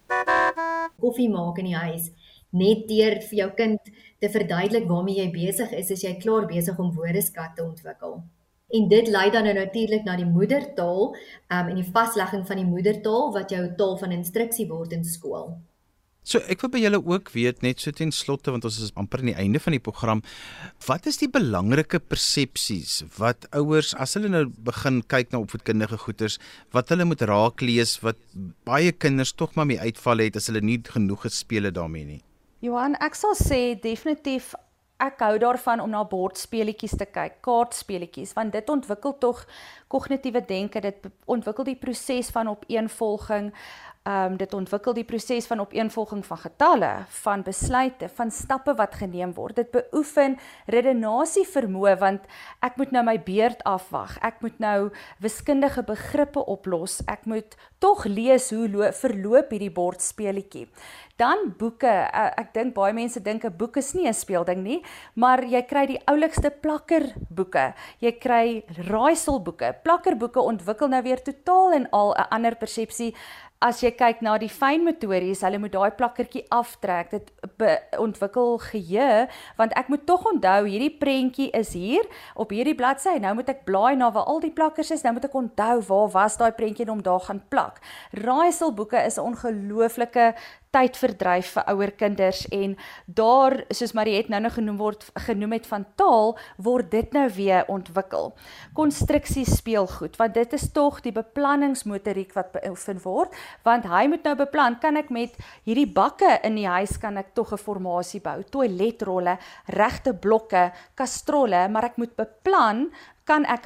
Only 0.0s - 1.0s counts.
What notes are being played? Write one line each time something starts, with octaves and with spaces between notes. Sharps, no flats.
F#4 B4 D5
E4 F#4 C5 D5
E4